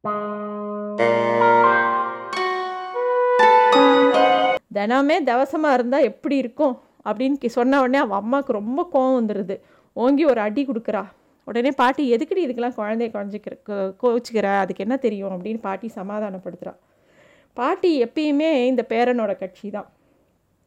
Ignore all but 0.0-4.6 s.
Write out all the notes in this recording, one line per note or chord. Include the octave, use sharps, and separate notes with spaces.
G#3
A#2
A#4
G4 C5
F#4 C#6
B4
A4 A5
C#4 D#6
C5 D#5 F#5